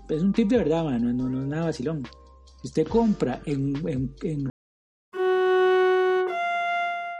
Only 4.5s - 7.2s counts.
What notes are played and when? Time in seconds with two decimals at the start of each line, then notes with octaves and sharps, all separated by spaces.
5.16 F#4
6.30 F5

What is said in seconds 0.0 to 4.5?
es un tip de verdad, ma, no, no, no es nada vacilón. Si usted compra en, en-